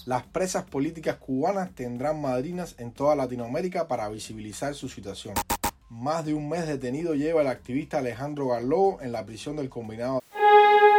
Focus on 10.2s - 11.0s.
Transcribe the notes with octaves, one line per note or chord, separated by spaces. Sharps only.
G#4